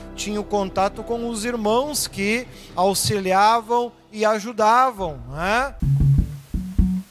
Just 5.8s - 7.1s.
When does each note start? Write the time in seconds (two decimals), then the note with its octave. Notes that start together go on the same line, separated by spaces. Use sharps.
5.82 C#3
6.00 C#3
6.18 D3
6.54 F#3
6.79 F#3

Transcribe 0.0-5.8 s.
Tinha o contato com os irmãos que auxiliavam e ajudavam, né?